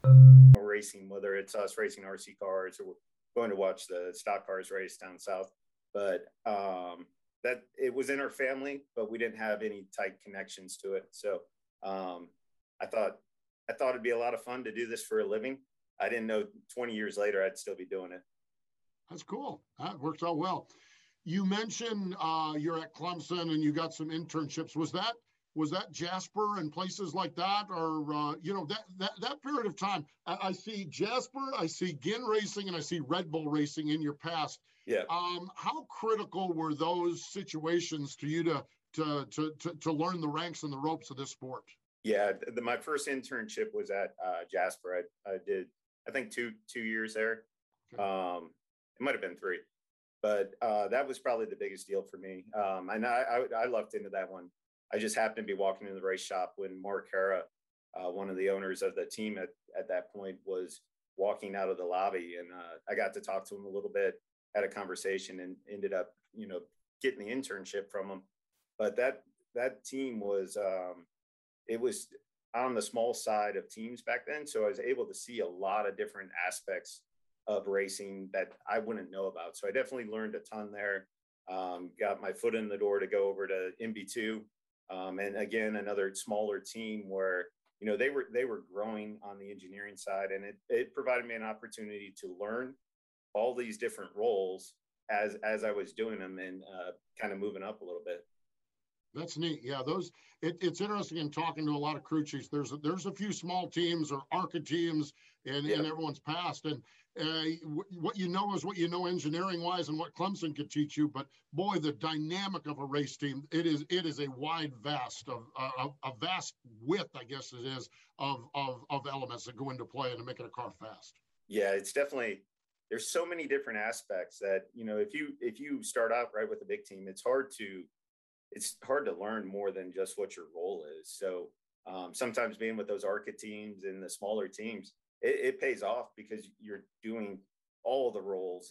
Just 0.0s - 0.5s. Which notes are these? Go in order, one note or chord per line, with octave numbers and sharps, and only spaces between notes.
C3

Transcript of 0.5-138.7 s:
of racing, whether it's us racing RC cars or going to watch the stock cars race down south. But um, that it was in our family, but we didn't have any tight connections to it. So um, I thought I thought it'd be a lot of fun to do this for a living. I didn't know 20 years later I'd still be doing it. That's cool. That works out well. You mentioned uh, you're at Clemson and you got some internships. Was that was that Jasper and places like that, or uh, you know that that that period of time? I, I, see Jasper, I see Ginn Racing, and I see Red Bull Racing in your past. Yeah. Um, how critical were those situations to you to to to to, to learn the ranks and the ropes of this sport? Yeah, the, my first internship was at uh, Jasper. I, I, did, I think two two years there. Um, it might have been three, but uh, that was probably the biggest deal for me. Um, and I, I, I lucked into that one. I just happened to be walking in the race shop when Mark Harrah, uh, one of the owners of the team at, at that point, was walking out of the lobby, and uh, I got to talk to him a little bit, had a conversation, and ended up, you know, getting the internship from him. But that that team was um, it was on the small side of teams back then. So I was able to see a lot of different aspects of racing that I wouldn't know about. So I definitely learned a ton there. Um, got my foot in the door to go over to MB2. Um, and again, another smaller team where, you know, they were, they were growing on the engineering side and it, it provided me an opportunity to learn all these different roles as, as I was doing them and uh, kind of moving up a little bit. That's neat. Yeah, those. It, it's interesting in talking to a lot of crew chiefs. There's a, there's a few small teams or ARCA teams in, in everyone's past, and uh, w- what you know is what you know engineering wise, and what Clemson could teach you. But boy, the dynamic of a race team it is it is a wide vast of uh, a vast width, I guess it is, of of of elements that go into play into making a car fast. Yeah, it's definitely there's so many different aspects that you know if you if you start out right with a big team, it's hard to it's hard to learn more than just what your role is. So um, sometimes being with those ARCA teams and the smaller teams, it, it, pays off because you're doing all the roles